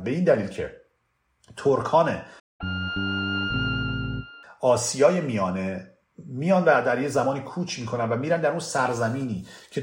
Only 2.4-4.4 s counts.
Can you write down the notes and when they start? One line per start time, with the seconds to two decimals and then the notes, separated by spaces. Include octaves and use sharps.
2.63 F#2 F6
2.96 G2
3.50 A1 A2 C3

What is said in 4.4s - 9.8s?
آسیای میانه میان و در یه زمانی کوچ می‌کنن و میرن در اون سرزمینی که